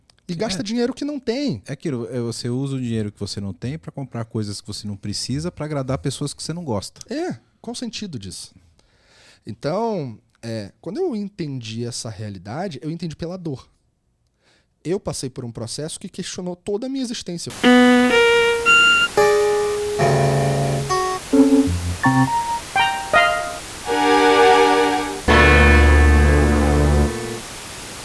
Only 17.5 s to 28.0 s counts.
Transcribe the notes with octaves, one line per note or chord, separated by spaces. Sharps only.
B3
A#4
F6
G#3 G#4 D5
D2 G2 C#3
F#4
C4 C#4 A4
F2
C3 C4 G5 A#5 C#6 A6
A#5
G5 A#5
D#5 F5
D4 G4 A#4 F#5 G#5
D2 A#2 A3 B3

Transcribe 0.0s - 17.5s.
E gasta dinheiro que não tem. É aquilo, é, você usa o dinheiro que você não tem para comprar coisas que você não precisa para agradar pessoas que você não gosta. É, qual o sentido disso? Então, é, quando eu entendi essa realidade, eu entendi pela dor. Eu passei por um processo que questionou toda a minha existência.